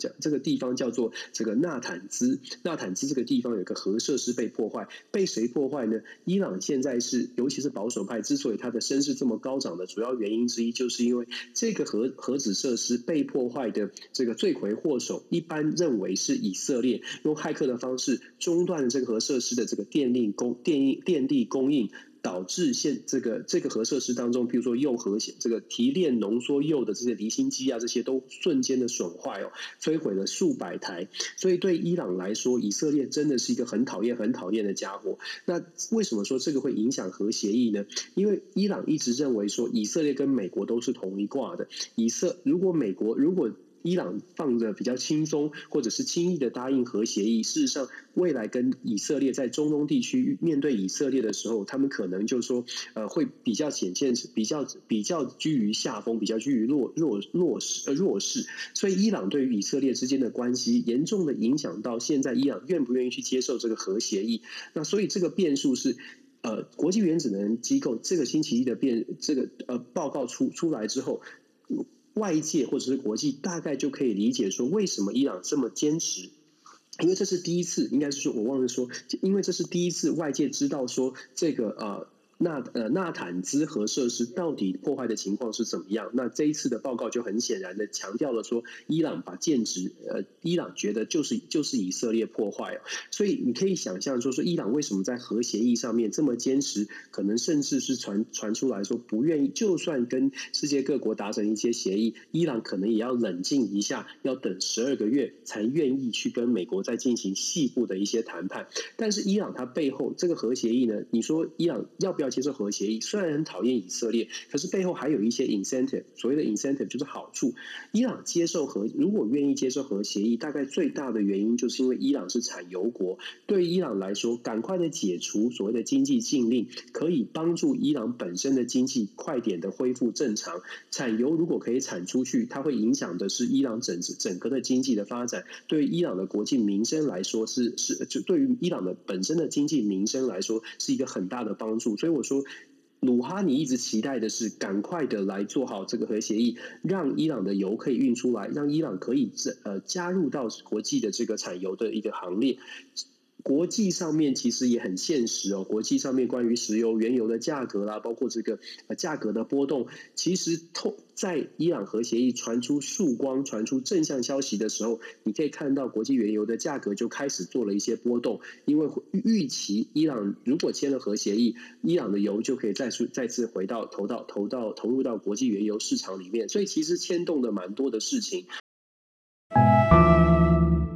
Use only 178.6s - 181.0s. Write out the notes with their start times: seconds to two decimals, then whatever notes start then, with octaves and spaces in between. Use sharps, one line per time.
179.56 G#2 B2 E5 G#5
179.91 D2 E3 F3 D6